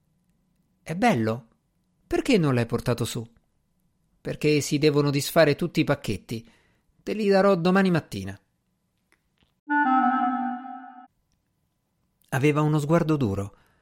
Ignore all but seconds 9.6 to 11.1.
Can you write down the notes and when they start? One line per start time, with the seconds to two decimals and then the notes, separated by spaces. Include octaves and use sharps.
9.69 D4
9.85 C4
10.00 B3
10.11 C4
10.21 B3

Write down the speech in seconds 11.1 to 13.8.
Aveva uno sguardo duro.